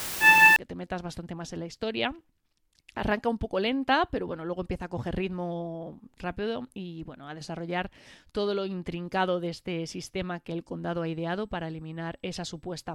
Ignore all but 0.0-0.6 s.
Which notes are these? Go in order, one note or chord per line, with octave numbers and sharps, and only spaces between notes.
A5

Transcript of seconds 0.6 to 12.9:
que te metas bastante más en la historia. Arranca un poco lenta, pero bueno, luego empieza a coger ritmo rápido y bueno, a desarrollar todo lo intrincado de este sistema que el condado ha ideado para eliminar esa supuesta